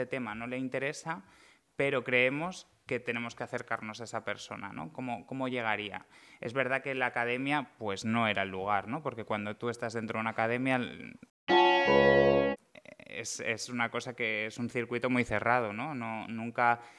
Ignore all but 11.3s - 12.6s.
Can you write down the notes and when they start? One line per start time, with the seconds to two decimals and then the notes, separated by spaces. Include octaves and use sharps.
11.49 C#4 F4 F#5 A5
11.87 C#2 B4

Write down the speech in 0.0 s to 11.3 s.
tema no le interesa, pero creemos que tenemos que acercarnos a esa persona, ¿no? ¿Cómo, ¿Cómo, llegaría? Es verdad que la academia, pues no era el lugar, ¿no? Porque cuando tú estás dentro de una academia